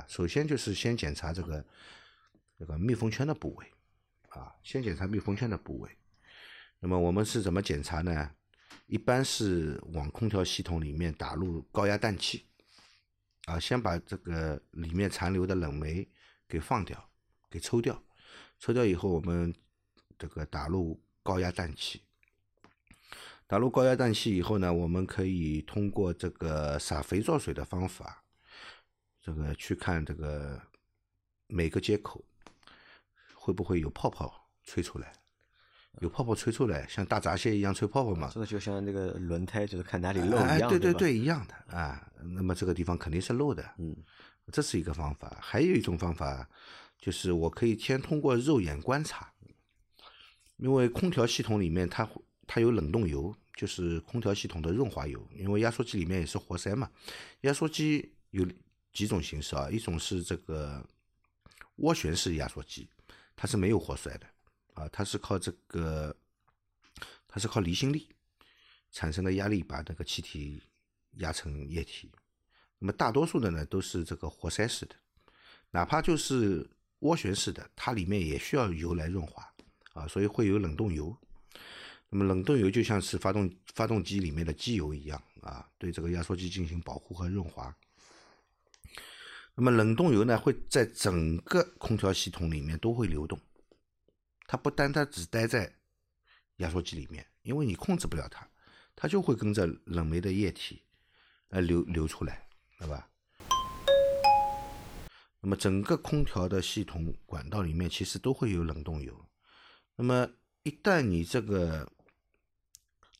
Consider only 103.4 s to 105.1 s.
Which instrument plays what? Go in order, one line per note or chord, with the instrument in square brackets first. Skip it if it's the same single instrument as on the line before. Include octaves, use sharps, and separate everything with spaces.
[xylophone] C6
C#5
G#5